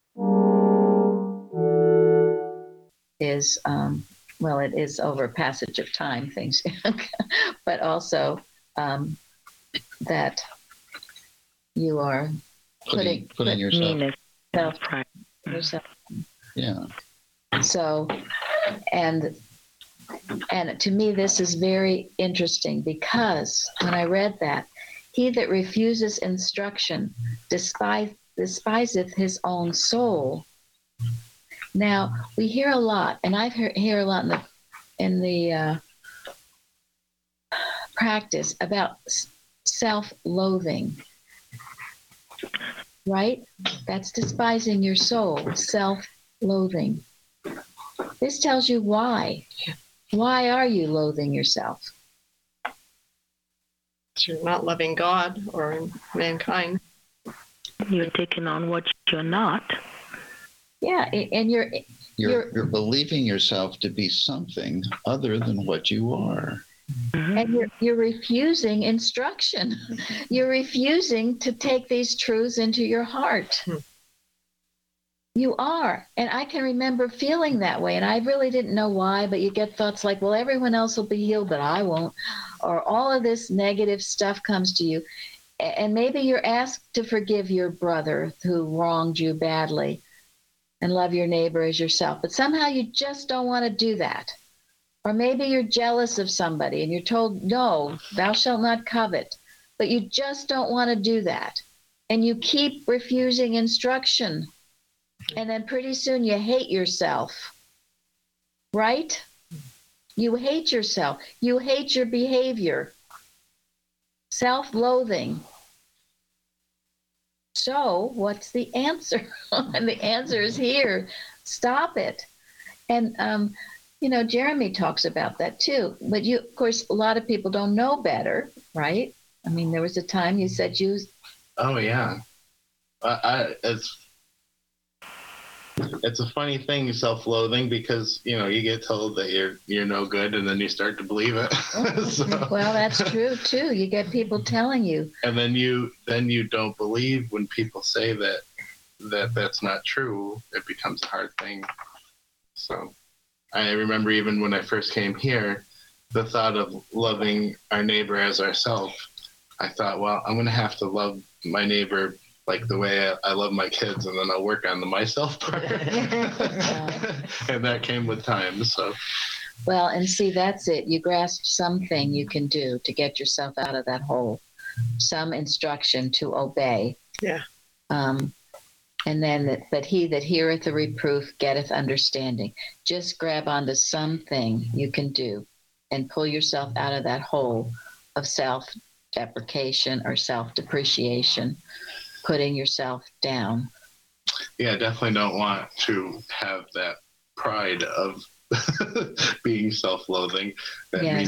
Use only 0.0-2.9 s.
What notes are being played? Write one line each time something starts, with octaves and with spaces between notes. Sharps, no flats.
G3 G#3 A#3 C4 D4
E3 F#4 A4 D5 F#5